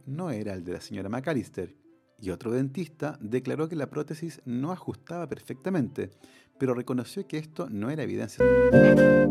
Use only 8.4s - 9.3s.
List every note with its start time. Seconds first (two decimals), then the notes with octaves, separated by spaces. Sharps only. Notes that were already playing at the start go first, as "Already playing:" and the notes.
Already playing: C2 G3 B3 B4
8.72 D3 G3 A#3 D4 F4 C5
8.97 C5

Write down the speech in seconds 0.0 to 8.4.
no era el de la señora McAllister y otro dentista declaró que la prótesis no ajustaba perfectamente, pero reconoció que esto no era evidencia